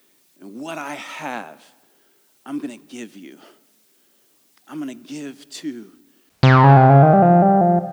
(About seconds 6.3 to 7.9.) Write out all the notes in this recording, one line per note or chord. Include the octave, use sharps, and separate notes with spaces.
C3
C#3
C3
C#3
D#3
G3
F3
G3
F3